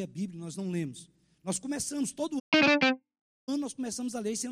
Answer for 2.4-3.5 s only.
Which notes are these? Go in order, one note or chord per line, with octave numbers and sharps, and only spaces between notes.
D#4
C#4
D4
C4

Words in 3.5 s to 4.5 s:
ano nós começamos a ler, ano